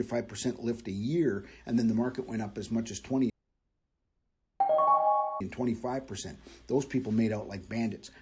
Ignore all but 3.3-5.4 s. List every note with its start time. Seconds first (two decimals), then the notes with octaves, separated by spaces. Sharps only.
4.60 G5
4.69 D#5
4.78 C#6
4.87 G#5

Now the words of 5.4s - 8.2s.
and 25%. Those people made out like bandits.